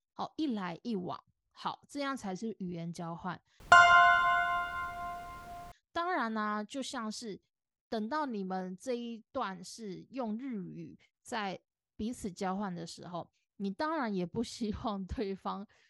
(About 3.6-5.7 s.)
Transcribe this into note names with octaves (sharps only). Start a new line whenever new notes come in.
F5 C6 F6 F#6